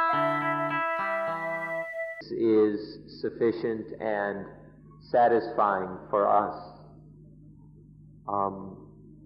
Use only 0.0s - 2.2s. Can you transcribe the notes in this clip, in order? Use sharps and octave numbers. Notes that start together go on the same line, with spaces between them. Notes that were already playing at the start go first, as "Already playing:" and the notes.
Already playing: E4
F5
D3 E5
E4
E5
E4
G3
E3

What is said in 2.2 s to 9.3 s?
is sufficient and satisfying for us um,